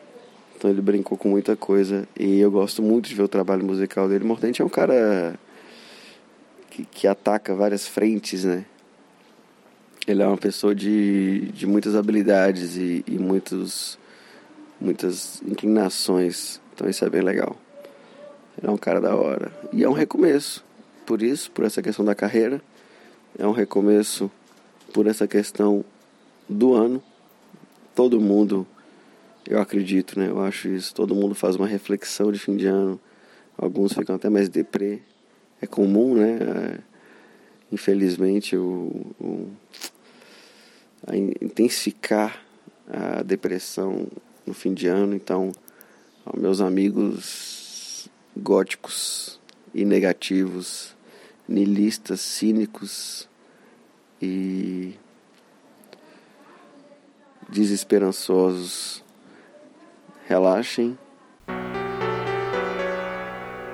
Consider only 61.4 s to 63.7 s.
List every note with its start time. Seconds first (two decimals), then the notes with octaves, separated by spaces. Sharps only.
61.48 B1 B2 F#3 F#4
61.74 G4
62.01 B1 B2 F#3 A4
62.27 G4
62.53 B1 B2 F#3 B4
62.79 C#5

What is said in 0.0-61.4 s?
Então ele brincou com muita coisa. E eu gosto muito de ver o trabalho musical dele. Mordente é um cara que, que ataca várias frentes, né? Ele é uma pessoa de, de muitas habilidades e, e muitos, muitas inclinações. Então isso é bem legal. Ele é um cara da hora. E é um recomeço. Por isso, por essa questão da carreira. É um recomeço por essa questão do ano. Todo mundo, eu acredito, né? Eu acho isso. Todo mundo faz uma reflexão de fim de ano. Alguns ficam até mais deprê. É comum, né? É, infelizmente, o, o a intensificar a depressão no fim de ano. Então, meus amigos góticos e negativos, nilistas, cínicos, e desesperançosos. Relaxem,